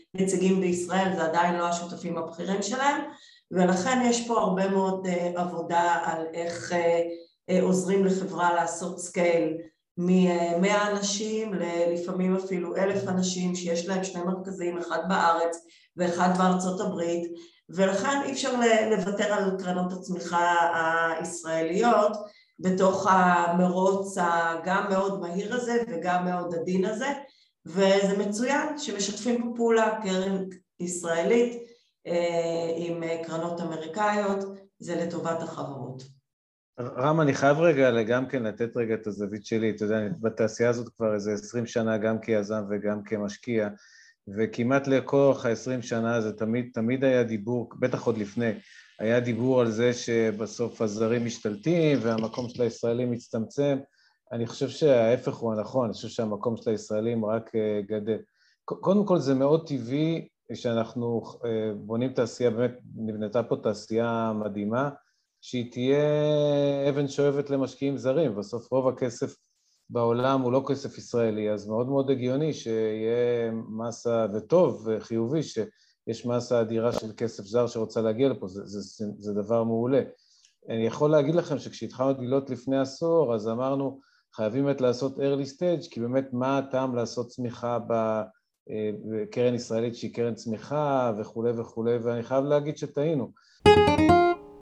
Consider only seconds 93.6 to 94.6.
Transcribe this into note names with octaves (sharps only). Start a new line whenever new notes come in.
G#4
G#4
D4
D#4
F4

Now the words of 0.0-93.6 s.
נציגים בישראל זה עדיין לא השותפים הבכירים שלהם ולכן יש פה הרבה מאוד אה, עבודה על איך אה, עוזרים לחברה לעשות scale מ-100 אנשים ללפעמים אפילו אלף אנשים שיש להם שני מרכזים, אחד בארץ ואחד בארצות הברית ולכן אי אפשר לוותר על קרנות הצמיחה הישראליות בתוך המרוץ הגם מאוד מהיר הזה וגם מאוד עדין הזה, וזה מצוין שמשתפים פה פעולה, קרן ישראלית עם קרנות אמריקאיות, זה לטובת החברות. רם, אני חייב רגע גם כן לתת רגע את הזווית שלי, אתה יודע, בתעשייה הזאת כבר איזה עשרים שנה גם כיזם וגם כמשקיע, וכמעט לאורך ה-20 שנה זה תמיד, תמיד היה דיבור, בטח עוד לפני, היה דיבור על זה שבסוף הזרים משתלטים והמקום של הישראלים מצטמצם. אני חושב שההפך הוא הנכון, אני חושב שהמקום של הישראלים רק אה, גדל. קודם כל זה מאוד טבעי שאנחנו אה, בונים תעשייה, באמת נבנתה פה תעשייה מדהימה, שהיא תהיה אבן שואבת למשקיעים זרים, בסוף רוב הכסף בעולם הוא לא כסף ישראלי, אז מאוד מאוד הגיוני שיהיה מסה, וטוב וחיובי, שיש מסה אדירה של כסף זר שרוצה להגיע לפה, זה, זה, זה, זה דבר מעולה. אני יכול להגיד לכם שכשהתחלנו את גלילות לפני עשור, אז אמרנו, חייבים באמת לעשות early stage, כי באמת מה הטעם לעשות צמיחה בקרן ישראלית שהיא קרן צמיחה וכולי וכולי, ואני חייב להגיד שטעינו.